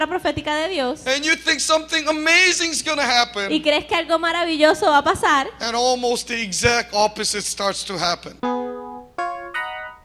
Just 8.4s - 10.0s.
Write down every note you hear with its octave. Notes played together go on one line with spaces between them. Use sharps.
B3 G#4
F4 C#5
D#5 F#5 A#5 B5